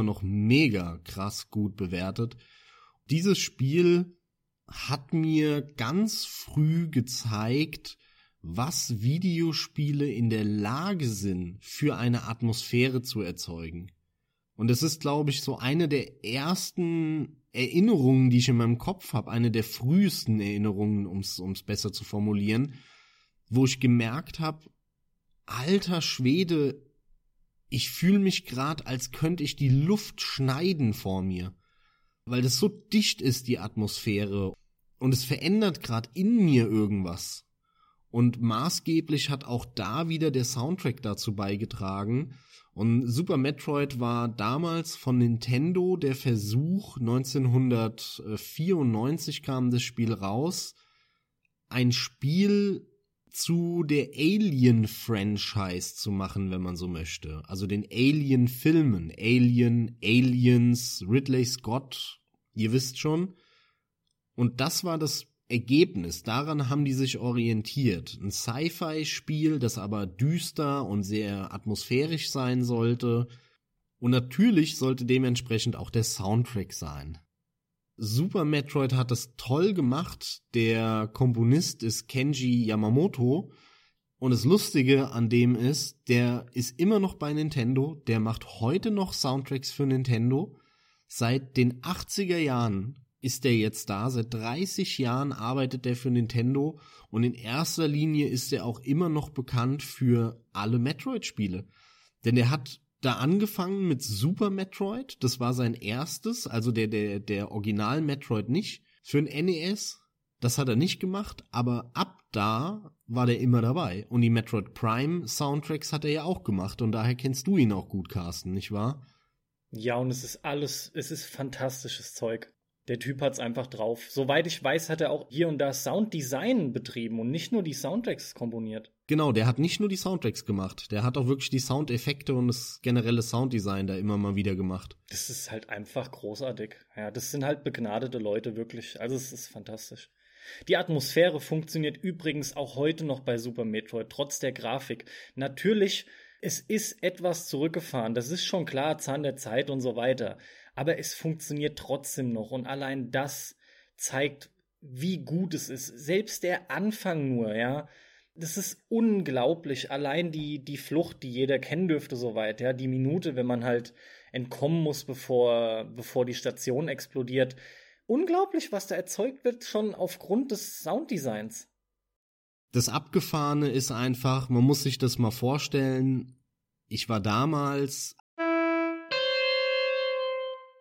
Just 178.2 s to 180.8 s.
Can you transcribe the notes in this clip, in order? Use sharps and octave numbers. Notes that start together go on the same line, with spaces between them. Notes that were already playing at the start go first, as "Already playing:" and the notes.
E4
C5 C#5